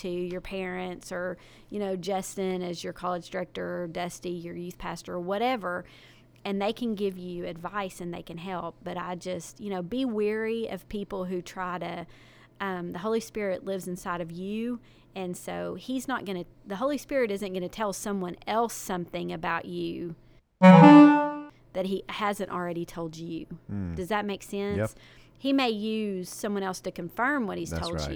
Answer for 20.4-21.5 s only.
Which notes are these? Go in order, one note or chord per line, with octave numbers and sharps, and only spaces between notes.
F#3
E3
D4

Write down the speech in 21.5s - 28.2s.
that He hasn't already told you. Does that make sense? Yep. He may use someone else to confirm what He's That's told right.